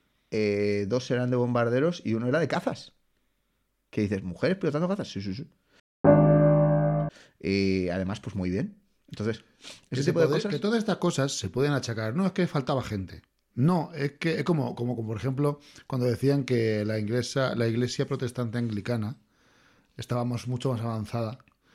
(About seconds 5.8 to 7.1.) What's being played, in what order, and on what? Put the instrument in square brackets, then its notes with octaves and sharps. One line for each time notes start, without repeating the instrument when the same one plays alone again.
[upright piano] G#1 D4